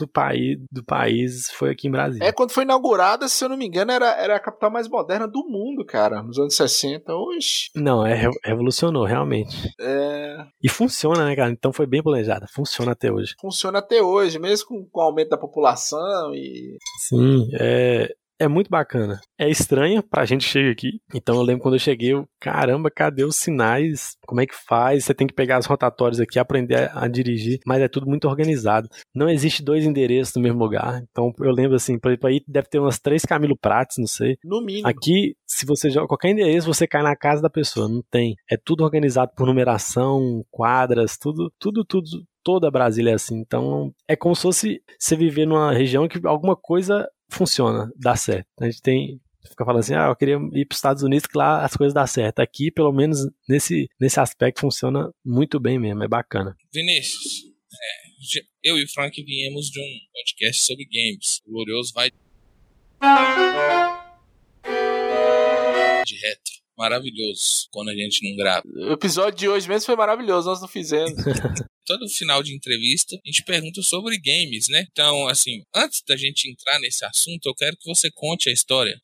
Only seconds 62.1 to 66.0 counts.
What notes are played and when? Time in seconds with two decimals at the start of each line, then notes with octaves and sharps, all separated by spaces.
63.01 C#4
63.16 C4
63.36 F#4
63.54 D3
63.69 F4
64.65 B3 G4 A4
65.10 C4 B4 D#5
65.70 F#4 E5